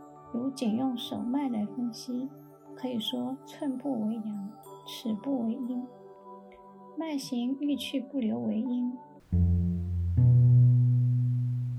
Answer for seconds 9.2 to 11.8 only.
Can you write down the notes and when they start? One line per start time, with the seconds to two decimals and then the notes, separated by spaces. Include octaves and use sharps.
9.32 F2
10.17 B2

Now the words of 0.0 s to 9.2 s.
如仅用手脉来分析，可以说寸步为阳，尺步为阴。脉行欲去不留为阴，